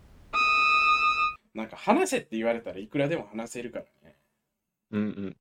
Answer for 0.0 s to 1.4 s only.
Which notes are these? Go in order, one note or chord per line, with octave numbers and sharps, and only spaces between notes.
D#6 E6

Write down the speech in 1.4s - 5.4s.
なんか話せって言われたらいくらでも話せるからね。うんうん。